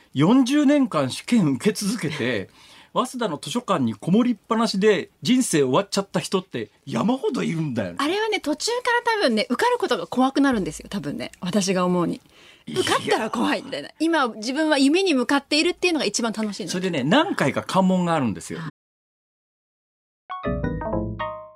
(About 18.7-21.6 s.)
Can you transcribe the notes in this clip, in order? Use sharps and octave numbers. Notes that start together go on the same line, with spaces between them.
F#5 C#6
B1 E2 C#3 D5 E5 D#6
A1 E2 G2 D#3 B4 A#6
A3 D#4
A#1 A2 F3 G#3 E4
D#5 A#5 C6 C#6 D#6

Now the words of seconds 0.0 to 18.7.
40年間試験受け続けて、早稲田の図書館にこもりっぱなしで人生終わっちゃった人って山ほどいるんだよね。あれはね、途中から多分ね、受かることが怖くなるんですよ、多分ね。私が思うに。受かったら怖いみたいな。今、自分は夢に向かっているっていうのが一番楽しいのそれでね、何回か関門があるんですよ。